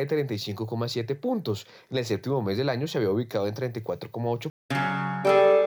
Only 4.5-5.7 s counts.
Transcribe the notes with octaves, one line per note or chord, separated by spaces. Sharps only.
C#3 F#3
G3 G#4 A4 G5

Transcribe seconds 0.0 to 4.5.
de 35,7 puntos. En el séptimo mes del año se había ubicado en 34,8